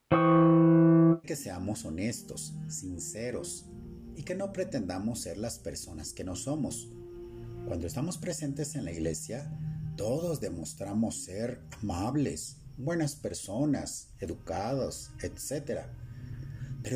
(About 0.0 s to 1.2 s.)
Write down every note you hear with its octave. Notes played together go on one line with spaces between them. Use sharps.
E3 C5 G5 C#6 D#6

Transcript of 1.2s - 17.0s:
que seamos honestos, sinceros y que no pretendamos ser las personas que no somos. Cuando estamos presentes en la iglesia, todos demostramos ser amables, buenas personas, educados, etc. Pero